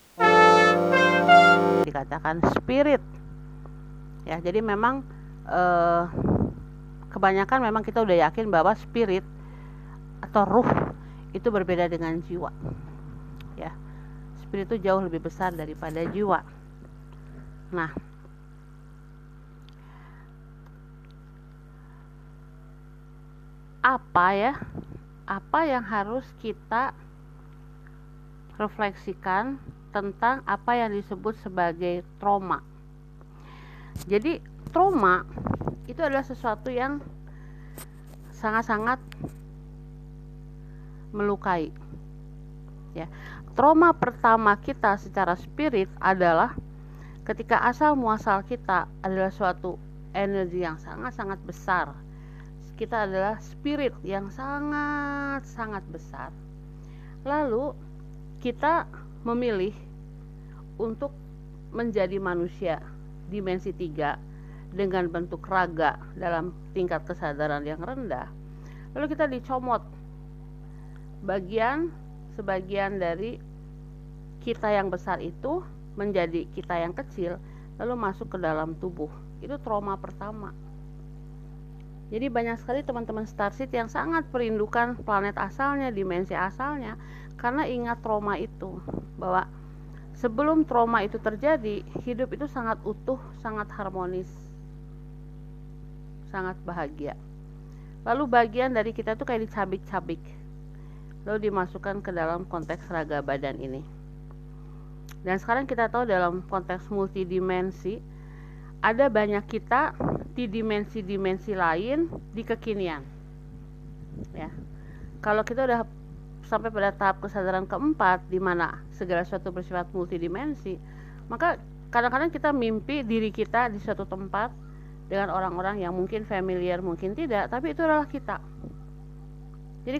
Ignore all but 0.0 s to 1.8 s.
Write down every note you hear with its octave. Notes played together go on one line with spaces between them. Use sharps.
G2 F3 A4
C5
F5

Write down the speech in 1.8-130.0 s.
dikatakan spirit. Ya jadi memang eh, kebanyakan memang kita udah yakin bahwa spirit atau ruh itu berbeda dengan jiwa. Ya spirit itu jauh lebih besar daripada jiwa. Nah apa ya? Apa yang harus kita refleksikan tentang apa yang disebut sebagai trauma. Jadi, trauma itu adalah sesuatu yang sangat-sangat melukai. Ya. Trauma pertama kita secara spirit adalah ketika asal muasal kita adalah suatu energi yang sangat-sangat besar. Kita adalah spirit yang sangat-sangat besar. Lalu kita memilih untuk menjadi manusia dimensi tiga dengan bentuk raga dalam tingkat kesadaran yang rendah. Lalu kita dicomot. Bagian sebagian dari kita yang besar itu menjadi kita yang kecil lalu masuk ke dalam tubuh. Itu trauma pertama. Jadi banyak sekali teman-teman starseed yang sangat merindukan planet asalnya, dimensi asalnya, karena ingat trauma itu bahwa sebelum trauma itu terjadi hidup itu sangat utuh sangat harmonis sangat bahagia. Lalu bagian dari kita itu kayak dicabik-cabik. Lalu dimasukkan ke dalam konteks raga badan ini. Dan sekarang kita tahu dalam konteks multidimensi ada banyak kita di dimensi-dimensi lain di kekinian. Ya. Kalau kita udah sampai pada tahap kesadaran keempat di mana segala sesuatu bersifat multidimensi maka kadang-kadang kita mimpi diri kita di suatu tempat dengan orang-orang yang mungkin familiar mungkin tidak tapi itu adalah kita. Jadi